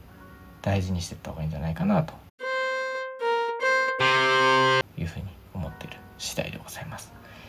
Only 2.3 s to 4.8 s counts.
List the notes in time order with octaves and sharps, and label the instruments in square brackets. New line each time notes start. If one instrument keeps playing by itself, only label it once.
[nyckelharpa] C5
A#4
C5
[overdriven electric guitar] C3 [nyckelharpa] C5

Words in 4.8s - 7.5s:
いうふうに思ってる次第でございます。